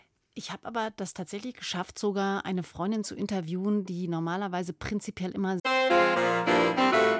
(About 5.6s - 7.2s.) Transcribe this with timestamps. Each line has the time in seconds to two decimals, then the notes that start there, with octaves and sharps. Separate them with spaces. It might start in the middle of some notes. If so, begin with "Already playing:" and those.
5.65 C4 C5
5.89 F3 G#3 C4 F4
6.15 A#2 F3
6.46 G2 A#2 F3 A#3 D4 E4
6.78 G3 C4
6.92 A2 G3 A3 F4 F#4 E5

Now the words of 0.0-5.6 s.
Ich habe aber das tatsächlich geschafft, sogar eine Freundin zu interviewen, die normalerweise prinzipiell immer